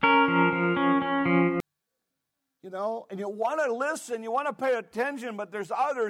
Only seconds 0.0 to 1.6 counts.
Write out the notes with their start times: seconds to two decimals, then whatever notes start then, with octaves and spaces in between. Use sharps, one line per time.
0.03 C#4 A#4
0.28 F3
0.52 F3
0.77 C#4
1.02 C#4
1.26 F3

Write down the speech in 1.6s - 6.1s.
You know, and you want to listen, you want to pay attention, but there's other